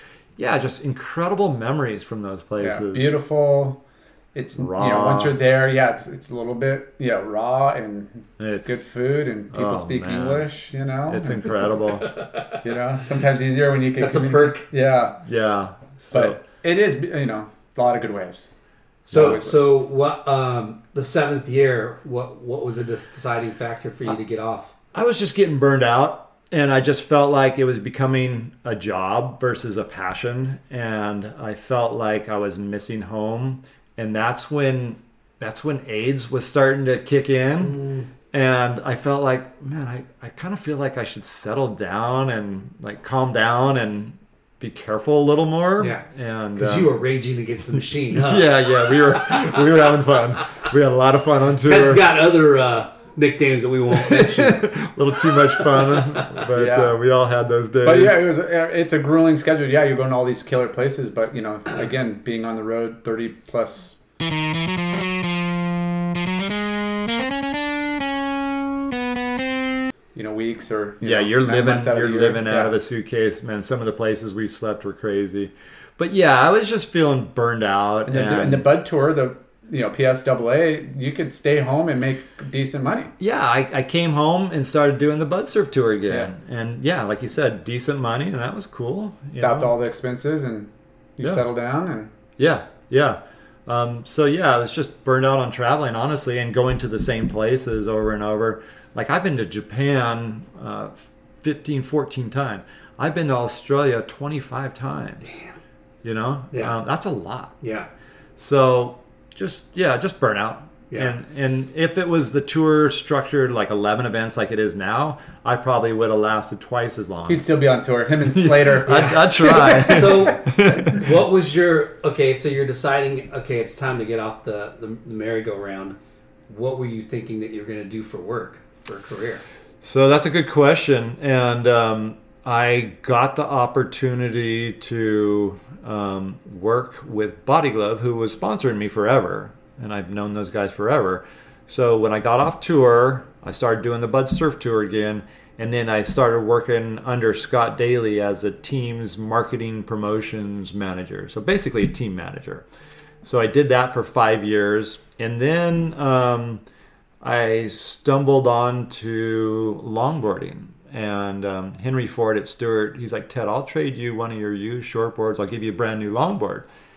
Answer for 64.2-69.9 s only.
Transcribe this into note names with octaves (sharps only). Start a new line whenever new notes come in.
E3
D#3
E3
F#3
F3
G3
F#3
F3
F3
F#3
G3
G#3
A#3
C4
C#4
C#4
D4
C#4
B3
B3
C4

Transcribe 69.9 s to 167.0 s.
you know, weeks or you yeah, know, you're living, out of you're the year. living Yeah. out of a suitcase, man. Some of the places we slept were crazy, but yeah, I was just feeling burned out. And the, and the Bud Tour, the you know PSAA, you could stay home and make decent money. yeah, I, I came home and started doing the Bud Surf tour again, and yeah, like you said, decent money, and that was cool. you know? all the expenses, and you Yeah. settle down and Yeah, yeah. Um, so yeah, I was just burned out on traveling, honestly, and going to the same places over and over. Like I've been to Japan uh, 15, 14 times. I've been to Australia 25 times. You know? Yeah. Um, that's a lot. yeah. So just, yeah, just burnout. Yeah. And, and if it was the tour structured like 11 events like it is now, I probably would have lasted twice as long. he'd still be on tour. Him and Slater. I'd, I'd try. So, what was your okay? So you're deciding. Okay, it's time to get off the the merry-go-round. What were you thinking that you're going to do for work for a career? So that's a good question, and um, I got the opportunity to um, work with Body Glove, who was sponsoring me forever, and I've known those guys forever. So when I got off tour, I started doing the Bud Surf tour again, and then I started working under Scott Daly as the team's marketing promotions manager. So basically, a team manager. So I did that for five years, and then. Um, I stumbled onto longboarding. And um, Henry Ford at Stewart, he's like, Ted, I'll trade you one of your used shortboards. I'll give you a brand new longboard.